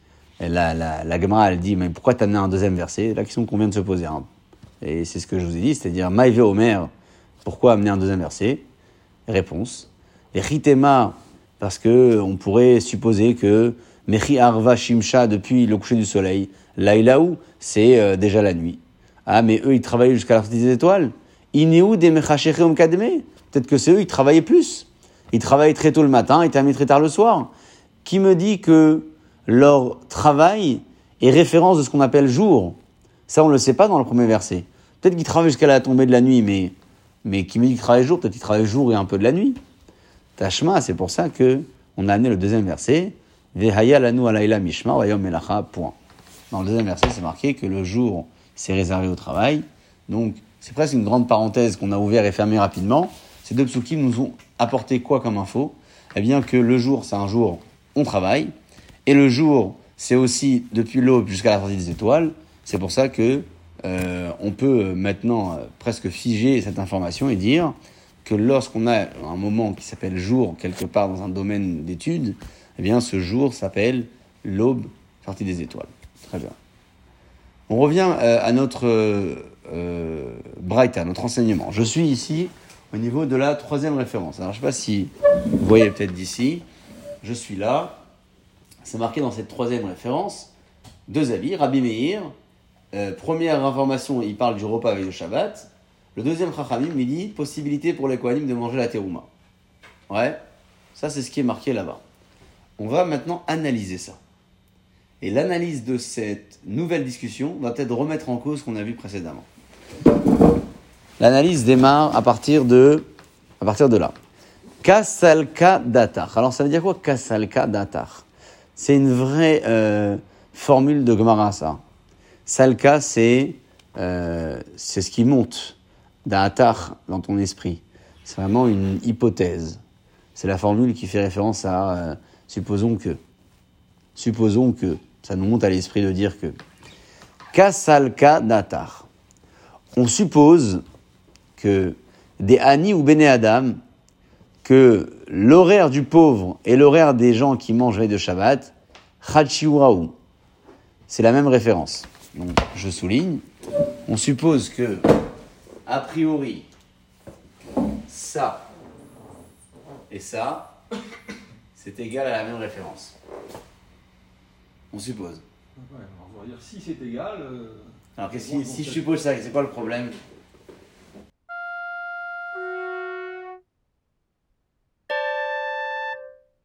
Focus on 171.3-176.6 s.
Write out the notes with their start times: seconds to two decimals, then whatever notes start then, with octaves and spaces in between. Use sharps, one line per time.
171.50 F5
172.56 F#4
175.10 C5 D5 A5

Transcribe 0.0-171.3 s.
La, la, la Gemara, elle dit, mais pourquoi t'as amené un deuxième verset? La question qu'on vient de se poser. hein. Et c'est ce que je vous ai dit, c'est-à-dire, Maïve Omer, pourquoi amener un deuxième verset? Réponse. Et Ritema, parce que on pourrait supposer que Mechi Arva Shimsha, depuis le coucher du soleil, Laïlaou, c'est euh, déjà la nuit. Ah, mais eux, ils travaillaient jusqu'à la sortie des étoiles. Inéou des Kadme. Peut-être que c'est eux, ils travaillaient plus. Ils travaillaient très tôt le matin, ils terminaient très tard le soir. Qui me dit que leur travail est référence de ce qu'on appelle jour? Ça, on ne le sait pas dans le premier verset. Peut-être qu'ils travaillent jusqu'à la tombée de la nuit, mais, mais qui me dit qu'ils travaillent jour Peut-être qu'ils travaillent jour et un peu de la nuit. Tashma, c'est pour ça que on a amené le deuxième verset. Alayla point. Dans le deuxième verset, c'est marqué que le jour, c'est réservé au travail. Donc, c'est presque une grande parenthèse qu'on a ouvert et fermée rapidement. Ces deux psukim nous ont apporté quoi comme info? Eh bien que le jour, c'est un jour, on travaille. Et le jour, c'est aussi depuis l'aube jusqu'à la sortie des étoiles. C'est pour ça que euh, on peut maintenant euh, presque figer cette information et dire que lorsqu'on a un moment qui s'appelle jour quelque part dans un domaine d'étude, eh bien ce jour s'appelle l'aube sortie des étoiles. Très bien. On revient euh, à notre euh, Braïta, notre enseignement. Je suis ici au niveau de la troisième référence. Alors je ne sais pas si vous voyez peut-être d'ici, je suis là. C'est marqué dans cette troisième référence deux avis. Rabbi Meir, euh, première information, il parle du repas avec le Shabbat. Le deuxième Chachamim, il dit possibilité pour les Kohanim de manger la terouma. Ouais, ça c'est ce qui est marqué là-bas. On va maintenant analyser ça. Et l'analyse de cette nouvelle discussion va peut-être remettre en cause ce qu'on a vu précédemment. L'analyse démarre à partir de, à partir de là. Kasalka datar. Alors ça veut dire quoi Kasalka datar C'est une vraie euh, formule de Gemara ça. Salka c'est euh, c'est ce qui monte d'atar dans ton esprit. C'est vraiment une hypothèse. C'est la formule qui fait référence à euh, supposons que. Supposons que. Ça nous monte à l'esprit de dire que. Kasalka datar. On suppose que des Ani ou Bene Adam, que l'horaire du pauvre et l'horaire des gens qui mangent veille de Shabbat, Chachiuraou. C'est la même référence. Donc, je souligne, on suppose que, a priori, ça et ça, c'est égal à la même référence. On suppose. Ouais, on va dire si c'est égal. euh, Alors, qu'est-ce qui- si je suppose ça, c'est quoi le problème?